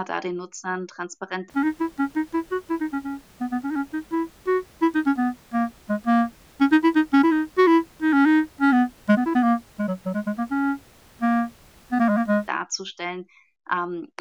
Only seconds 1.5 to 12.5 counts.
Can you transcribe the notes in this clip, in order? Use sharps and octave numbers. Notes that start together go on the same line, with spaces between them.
C#4
D#4
E4
C#4
D#4
E4
F#4
E4
D#4
C#4
C#4
B3
B3
C#4
D#4
C#4
D#4
E4
F#4
E4
D#4
C#4
B3
A#3
G#3
A#3
C#4
D#4
E4
D#4
C#4
E4
D#4
F#4
E4
D#4
C#4
D#4
C#4
B3
G#3
B3
E4
B3
A#3
G#3
F#3
F#3
G#3
G#3
A#3
C#4
A#3
B3
A#3
G#3
A#3
G#3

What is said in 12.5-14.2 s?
darzustellen, ähm,